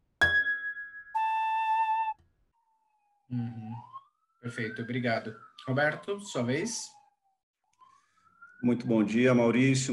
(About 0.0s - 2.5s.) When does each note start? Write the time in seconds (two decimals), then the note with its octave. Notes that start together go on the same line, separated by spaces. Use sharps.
0.21 G#6
1.15 A5